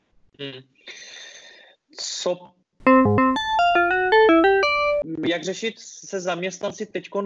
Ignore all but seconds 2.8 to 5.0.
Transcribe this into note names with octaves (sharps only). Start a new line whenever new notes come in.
C4
G#2
C4
A5
F5
F4
F#4
A4
E4
G4
D5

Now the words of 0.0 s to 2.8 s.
Hmm. Co